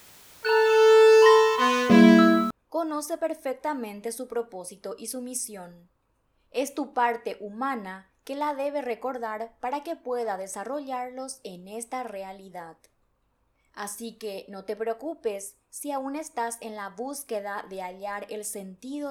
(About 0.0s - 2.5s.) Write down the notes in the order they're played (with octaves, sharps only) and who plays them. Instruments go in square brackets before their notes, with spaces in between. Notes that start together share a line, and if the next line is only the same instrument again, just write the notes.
[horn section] A4 [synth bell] A#5 F#6
[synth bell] B5 C6 A#6
[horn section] B3 [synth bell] C6
[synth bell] G3 A#3 G#4 [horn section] E4
[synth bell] E6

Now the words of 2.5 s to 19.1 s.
conoce perfectamente su propósito y su misión. Es tu parte humana que la debe recordar para que pueda desarrollarlos en esta realidad. Así que no te preocupes si aún estás en la búsqueda de hallar el sentido